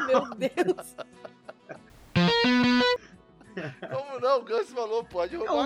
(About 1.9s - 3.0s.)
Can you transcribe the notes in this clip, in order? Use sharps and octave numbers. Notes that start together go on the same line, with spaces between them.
F3
A#4
B3
B3
B4